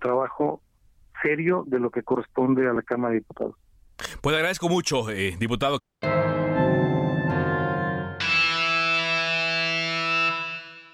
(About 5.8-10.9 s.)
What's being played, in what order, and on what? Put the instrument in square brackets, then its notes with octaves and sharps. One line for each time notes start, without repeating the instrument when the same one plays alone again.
[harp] G#1 [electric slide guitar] E2 C5 [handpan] E5
[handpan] C#3 F#3 C4 [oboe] A5
[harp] F#2 [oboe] F4
[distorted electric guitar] E3 E4